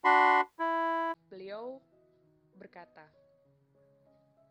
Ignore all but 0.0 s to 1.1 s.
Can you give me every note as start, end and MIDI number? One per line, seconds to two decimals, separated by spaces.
0.04 0.41 62
0.04 0.41 66
0.04 0.41 83
0.04 0.41 84
0.59 1.12 64